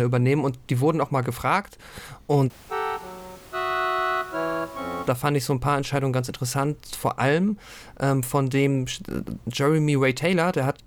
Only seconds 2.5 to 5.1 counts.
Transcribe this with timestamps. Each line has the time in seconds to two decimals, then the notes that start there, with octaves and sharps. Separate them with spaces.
2.71 G4 A4 F#5 G5 A#5 E6
3.01 F#3
3.53 F#4 E5 D#6 E6 F#6
4.33 E3 E4 C#5 F6
4.76 F2 C4 C#4 C#6